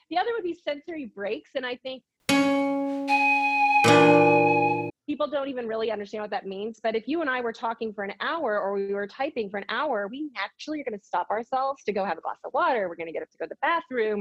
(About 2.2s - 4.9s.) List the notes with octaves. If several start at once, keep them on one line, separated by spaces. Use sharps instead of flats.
C#4
G#5
A#2 E3 D4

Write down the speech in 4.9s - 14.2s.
people don't even really understand what that means. But if you and I were talking for an hour or we were typing for an hour, we naturally are going to stop ourselves to go have a glass of water. We're going to get up to go to the bathroom.